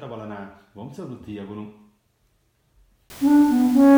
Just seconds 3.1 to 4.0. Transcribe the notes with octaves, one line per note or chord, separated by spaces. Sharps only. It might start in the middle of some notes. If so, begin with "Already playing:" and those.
C#4
D4
B3
C#4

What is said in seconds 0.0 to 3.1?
వలన వంశవృద్ధి అగును